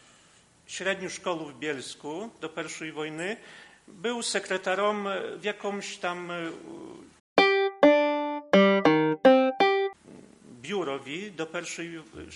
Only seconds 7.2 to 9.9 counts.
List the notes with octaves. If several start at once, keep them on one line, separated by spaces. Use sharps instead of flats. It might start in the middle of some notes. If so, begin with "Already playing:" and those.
G4
D4
G3
D#3
C4
G4